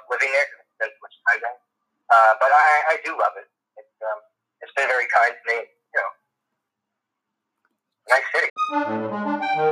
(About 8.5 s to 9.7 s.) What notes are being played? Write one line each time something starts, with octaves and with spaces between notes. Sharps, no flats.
D#6
D4
A2
A2
G#3
D4
G5
D#3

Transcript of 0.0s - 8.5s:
living there spent much time there. Uh, but I, I do love it. It's um, it's been very kind to me. You know, nice city.